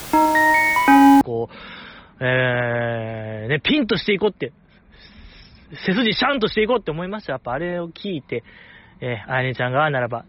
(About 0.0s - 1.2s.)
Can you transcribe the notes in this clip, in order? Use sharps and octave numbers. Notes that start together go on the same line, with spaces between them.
D#4
A#6
C#7
B5
C#4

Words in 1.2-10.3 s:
こう、えー、ね、ピンとしていこうって、背筋シャンとしていこうって思いました。やっぱあれを聞いて、えー、あやねちゃんがならば。